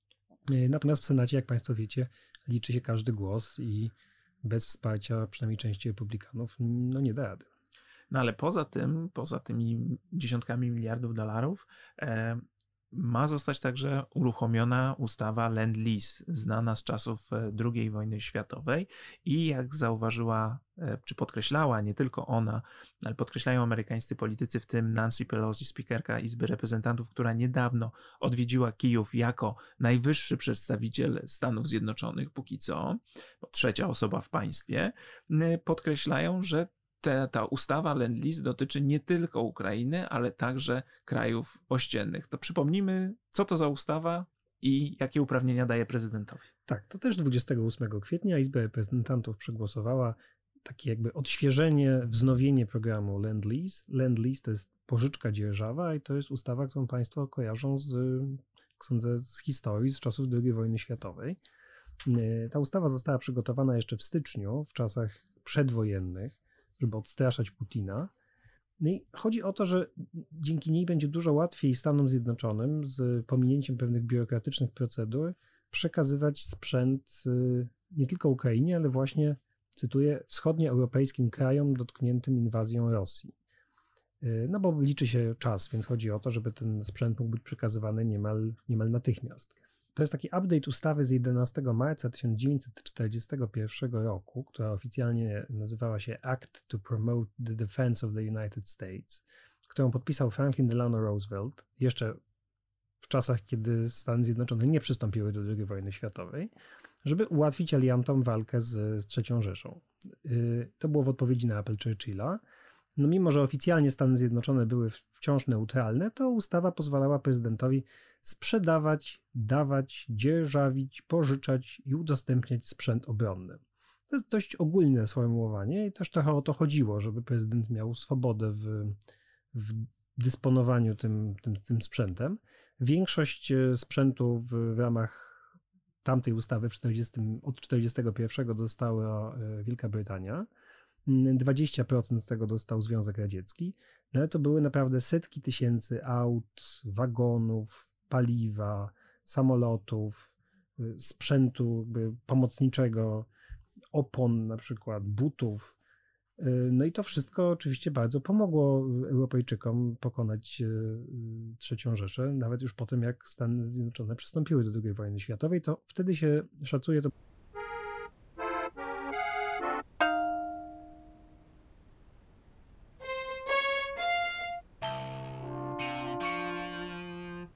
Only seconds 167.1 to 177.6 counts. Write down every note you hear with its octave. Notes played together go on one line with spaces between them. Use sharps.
G#4 A#4
E4 F4 A4 C5
C#4 G4 A#4
G#4 F5 F#5
C4 D4 F4 F#4 A4
D#4 F5
C5
C#5
F5
C2 E5 A5 G7
D4 F4
C3 C#7 D#7 F7
F3 F5 C#6 C#7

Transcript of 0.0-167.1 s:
Y, natomiast w Senacie, jak Państwo wiecie, liczy się każdy głos i bez wsparcia przynajmniej części republikanów no nie da rady. No ale poza tym, poza tymi dziesiątkami miliardów dolarów, e, ma zostać także uruchomiona ustawa Land-Lease, znana z czasów e, II wojny światowej i jak zauważyła, e, czy podkreślała nie tylko ona, ale podkreślają amerykańscy politycy, w tym Nancy Pelosi, speakerka Izby Reprezentantów, która niedawno odwiedziła Kijów jako najwyższy przedstawiciel Stanów Zjednoczonych, póki co, trzecia osoba w państwie, podkreślają, że te, ta ustawa Lend-Lease dotyczy nie tylko Ukrainy, ale także krajów ościennych. To przypomnijmy, co to za ustawa i jakie uprawnienia daje prezydentowi. Tak, to też 28 kwietnia Izba Reprezentantów przegłosowała takie jakby odświeżenie, wznowienie programu Lend-Lease. Lend-Lease to jest pożyczka dzierżawa i to jest ustawa, którą Państwo kojarzą z, sądzę, z historii, z czasów II wojny światowej. Ta ustawa została przygotowana jeszcze w styczniu, w czasach przedwojennych żeby odstraszać Putina. No i chodzi o to, że dzięki niej będzie dużo łatwiej Stanom Zjednoczonym z pominięciem pewnych biurokratycznych procedur przekazywać sprzęt y, nie tylko Ukrainie, ale właśnie, cytuję, wschodnioeuropejskim krajom dotkniętym inwazją Rosji. Y, no bo liczy się czas, więc chodzi o to, żeby ten sprzęt mógł być przekazywany niemal, niemal natychmiast. To jest taki update ustawy z 11 marca 1941 roku, która oficjalnie nazywała się Act to Promote the Defense of the United States, którą podpisał Franklin Delano Roosevelt jeszcze w czasach, kiedy Stany Zjednoczone nie przystąpiły do II wojny światowej, żeby ułatwić aliantom walkę z, z III Rzeszą. Y, to było w odpowiedzi na apel Churchilla. No mimo, że oficjalnie Stany Zjednoczone były wciąż neutralne, to ustawa pozwalała prezydentowi sprzedawać, dawać, dzierżawić, pożyczać i udostępniać sprzęt obronny. To jest dość ogólne sformułowanie i też trochę o to chodziło, żeby prezydent miał swobodę w, w dysponowaniu tym, tym, tym sprzętem. Większość e, sprzętu w, w ramach tamtej ustawy w 40, od 1941 dostała e, Wielka Brytania. 20% z tego dostał Związek Radziecki, no ale to były naprawdę setki tysięcy aut, wagonów, paliwa, samolotów, y, sprzętu pomocniczego, opon na przykład, butów. Y, no i to wszystko oczywiście bardzo pomogło Europejczykom pokonać y, trzecią Rzeszę, nawet już po tym, jak Stany Zjednoczone przystąpiły do II wojny światowej, to wtedy się szacuje, to